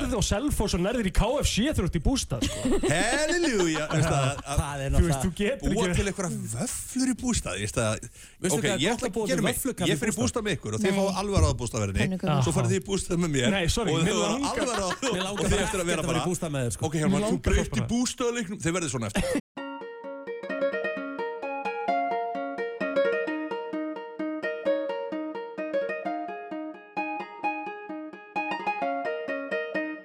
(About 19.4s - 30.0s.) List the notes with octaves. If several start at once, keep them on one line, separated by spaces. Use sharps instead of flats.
C#4 A#5
A#4
C#4
A#4
C#5
C#4 D#5
C#5
A#4 D#5
D#5
C#4
A#4
C#4 G#5
A#4 G#5
C#4 F5
A#4
C#4
A#4
C#4 D#5
C#5
A#4
D#5
D#4 D#5
A#4
D#4
A#4
D#4
A#4 D#5
D#4 C#5
A#4
D#4
A#4
D#4 D#5
C#5
A#4
D#5
D#4 F5
G#4
D#4
G#4
D#4 G#5
G#4 A#5
D#4 G#5
G#4
D#4
G#4
D#4 G#5
A#5
G#4
G#5
C#4 F5
A#4 D#5
C#4 D#5
A#4 D#5
D#4 D#5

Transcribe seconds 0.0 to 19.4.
ferði á Selfoss og nærðir í KFC þegar þú ert í bústað sko. Halleluja Veist það, að Það er Þú veist, þú getur Búa ekki til einhverja vöflur í bústað Ég veist að Veistu Ok, hvað er ég gott ætla að búa að til gera mig vöfflukaffi Ég í fyrir bústað? bústað með ykkur og þið Nei. fá alvar á bústaðverðinni Pönnukökur. Svo farið þið í bústað með mér Nei, sorry, Og mig þið fá langar- alvar á Mér Og langar þið bara eftir að vera ekkert að fara í bara bústað með þér sko Ok, Hjálmar, þú langar breytir bara. bústaðleiknum Þið verðið svona eftir